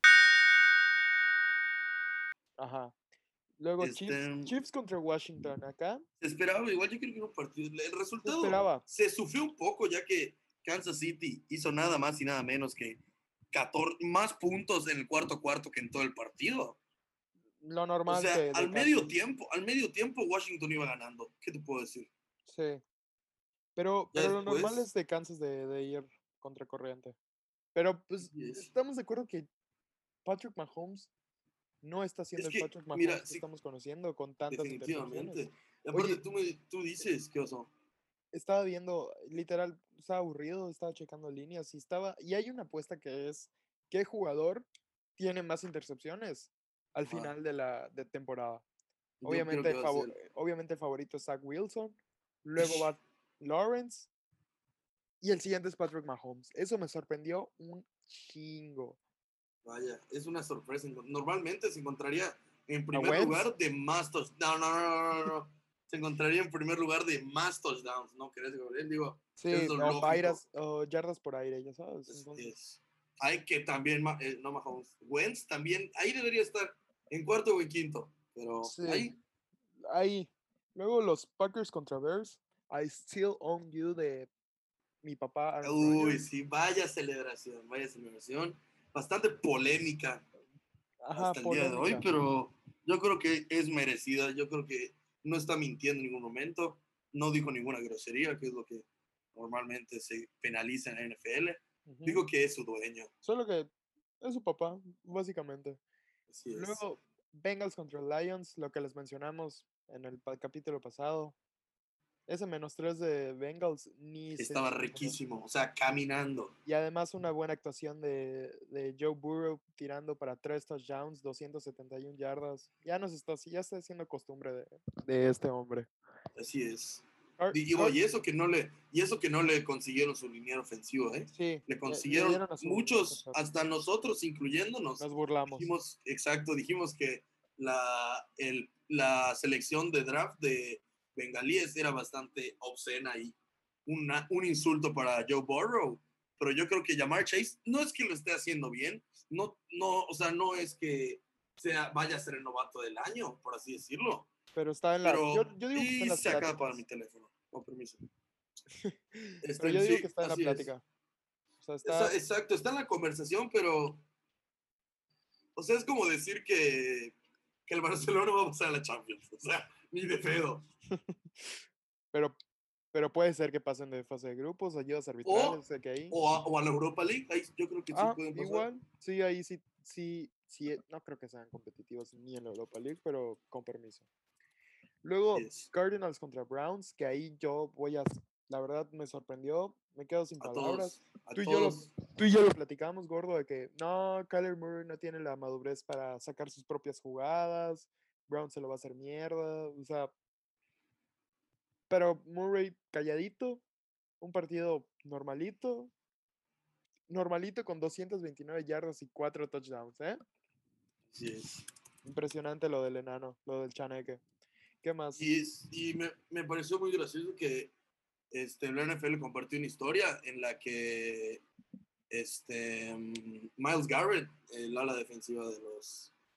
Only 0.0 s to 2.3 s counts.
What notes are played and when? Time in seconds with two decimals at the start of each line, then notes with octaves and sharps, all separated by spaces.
0.04 D#6 F#6 G6 A#6 C#7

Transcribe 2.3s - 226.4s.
Ajá. Luego Este, Chiefs, Chiefs contra Washington acá. Se esperaba, igual yo creo que era un partido. El Se resultado esperaba. se sufrió un poco ya que Kansas City hizo nada más y nada menos que 14, más puntos en el cuarto cuarto que en todo el partido. Lo O normal sea, de- de al Kansas. medio tiempo, al medio tiempo Washington iba ganando. ¿Qué te puedo decir? Sí. Pero, pero lo normal es de Kansas de, de ir contra corriente. Pero pues Así es. estamos de acuerdo que Patrick Mahomes no está siendo Es el que, Patrick Mahomes mira, que sí, estamos conociendo con tantas intercepciones. Definitivamente. Y aparte, Oye. tú, me, tú dices, ¿qué pasó? Estaba viendo, literal, estaba aburrido, estaba checando líneas y estaba, y hay una apuesta que es qué jugador tiene más intercepciones al final de la de temporada. Obviamente, creo que va a favo- ser- obviamente el favorito es Zach Wilson, luego va Lawrence y el siguiente es Patrick Mahomes. Eso me sorprendió un chingo. Vaya, es una sorpresa. Normalmente se encontraría en primer lugar de más touchdowns. No, no, no, no, no. Se encontraría en primer lugar de más touchdowns, ¿no crees, Gabriel? Digo, Sí, o, airas- o yardas por aire, ya sabes. entonces- hay que también, eh, no Mahomes, Wentz también, ahí debería estar en cuarto o en quinto, pero Sí. ahí, Ahí. Luego los Packers contra Bears. I Still Own You de mi papá. Uy, sí, vaya celebración, vaya celebración. Bastante polémica Ajá, hasta el día de hoy, pero yo creo que es merecida. Yo creo que no está mintiendo en ningún momento. No dijo ninguna grosería, que es lo que normalmente se penaliza en la NFL. Ujú. Dijo que es su dueño. Solo que es su papá, básicamente. Así es. Luego, Bengals contra Lions, lo que les mencionamos en el capítulo pasado. Ese menos 3 de Bengals ni Estaba riquísimo, o sea, caminando. Y además una buena actuación de, de Joe Burrow tirando para 3 touchdowns, 271 yardas. Ya nos está, ya está haciendo costumbre de, de este hombre. Así es. Y, digo, Car- y eso que no le, y eso que no le consiguieron su liniero ofensivo, ¿eh? sí, Le consiguieron muchos, hasta nosotros, incluyéndonos. Nos burlamos. Dijimos, exacto, dijimos que la, el- la selección de draft de bengalíes era bastante obscena y una, un insulto para Joe Burrow. Pero yo creo que Jamar Chase no es que lo esté haciendo bien, no, no, o sea, no es que sea, vaya a ser el novato del año, por así decirlo. Pero está en la. Pero yo, yo digo que está y en se acaba para mi teléfono, con permiso. Está Pero en- yo digo sí, que está en la así es. plática. O sea, está. Está- exacto, está en la conversación, pero. O sea, es como decir que, que el Barcelona va a pasar a la Champions. O sea, ni de pedo. Pero, pero puede ser que pasen de fase de grupos, ayudas arbitrales, de que ahí. O a, o a la Europa League. Ahí yo creo que sí ah, pueden pasar. igual. Sí, ahí sí, sí, sí. No creo que sean competitivos ni en la Europa League, pero con permiso. Luego, Yes. Cardinals contra Browns, que ahí yo voy a. La verdad me sorprendió. Me quedo sin A palabras. todos. Tú y, yo lo, tú y yo lo platicamos, gordo, de que no, Kyler Murray no tiene la madurez para sacar sus propias jugadas. Brown se lo va a hacer mierda. O sea. Pero Murray calladito. Un partido normalito. Normalito con 229 yardas y 4 touchdowns, ¿eh? Es. Impresionante lo del enano, lo del chaneque. ¿Qué más? Y, es- y me, me pareció muy gracioso que este, la NFL compartió una historia en la que este, mm, Miles Garrett, el ala defensiva de los,